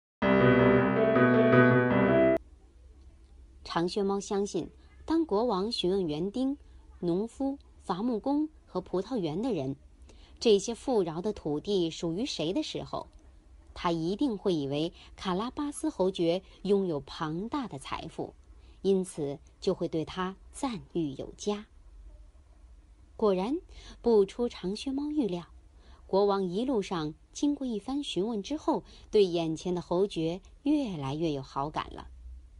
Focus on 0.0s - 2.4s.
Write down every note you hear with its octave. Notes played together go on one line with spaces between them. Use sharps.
C2
B2
C2
C2
A3
B2
A3
B2
B2
C2
E4